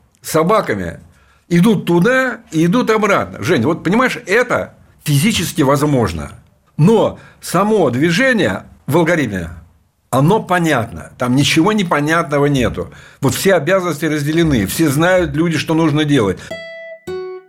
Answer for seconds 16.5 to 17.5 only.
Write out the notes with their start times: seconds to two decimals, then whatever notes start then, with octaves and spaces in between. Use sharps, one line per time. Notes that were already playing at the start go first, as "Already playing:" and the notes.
16.51 E5
17.07 F#4